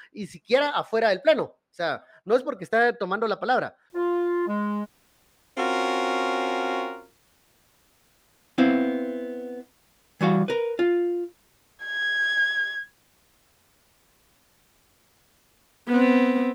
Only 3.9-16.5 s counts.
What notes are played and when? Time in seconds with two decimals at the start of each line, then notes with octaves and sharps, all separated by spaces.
3.95 F4
4.47 G#3
5.58 C4 C#4 F4 F#4 A#4
8.58 B3 C4 E4 F5
10.21 E3 G3 F#4 F5
10.48 A#4 B4
10.79 F4
11.84 G#6
15.88 B3 C4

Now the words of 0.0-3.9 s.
y siquiera afuera del Pleno. O sea, no es porque está tomando la palabra,